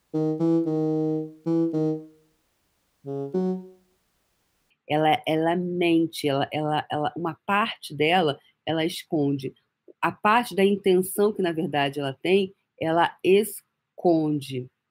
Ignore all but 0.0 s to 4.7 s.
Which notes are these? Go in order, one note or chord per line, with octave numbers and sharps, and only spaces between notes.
D#3
E3
D#3
E3
D#3
C#3
F#3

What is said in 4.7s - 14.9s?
Ela, ela mente, ela, ela, ela, uma parte dela ela esconde. A parte da intenção que, na verdade, ela tem, ela esconde,